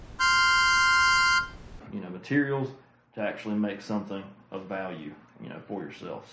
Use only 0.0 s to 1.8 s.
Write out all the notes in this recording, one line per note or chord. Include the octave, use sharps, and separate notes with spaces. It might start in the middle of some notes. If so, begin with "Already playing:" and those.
C6 F6 G6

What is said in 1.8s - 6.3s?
you know, materials to actually make something of value, you know, for yourself.